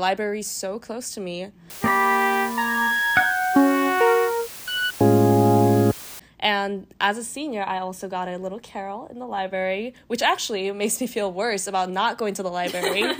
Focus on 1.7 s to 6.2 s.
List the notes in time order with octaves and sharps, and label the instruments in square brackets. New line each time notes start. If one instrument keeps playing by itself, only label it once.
[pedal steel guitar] A#3 D5 B5 [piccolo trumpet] G4
[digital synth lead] A#5 [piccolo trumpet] G#6
[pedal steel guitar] F#5 G6
[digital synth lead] C#4 [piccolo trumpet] F#4
[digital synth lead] A#4
[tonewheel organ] F#6
A2 G#3 C#4 F4 G#4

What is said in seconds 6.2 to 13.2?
And as a senior, I also got a little carrel in the library, which actually makes me feel worse about not going to the library.